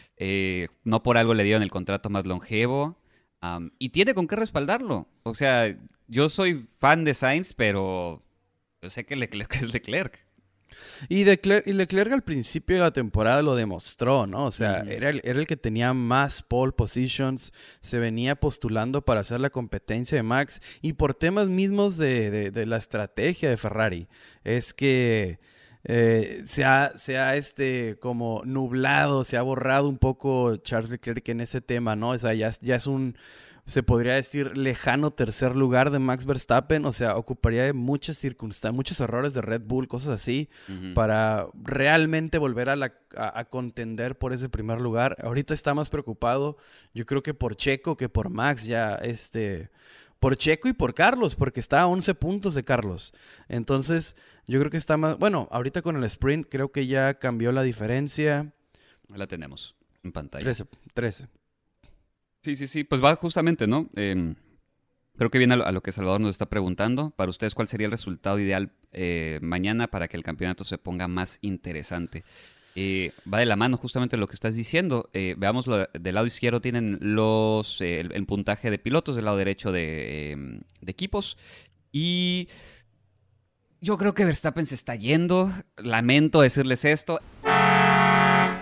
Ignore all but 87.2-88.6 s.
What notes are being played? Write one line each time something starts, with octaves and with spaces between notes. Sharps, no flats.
C#3 F#3 A3 A4